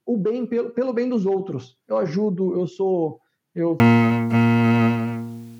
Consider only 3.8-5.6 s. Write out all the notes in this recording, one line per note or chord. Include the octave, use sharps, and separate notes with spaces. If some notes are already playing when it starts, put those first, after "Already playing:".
Already playing: A#2
A#2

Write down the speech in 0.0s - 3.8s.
o bem pelo, pelo bem dos outros. Eu ajudo, eu sou, eu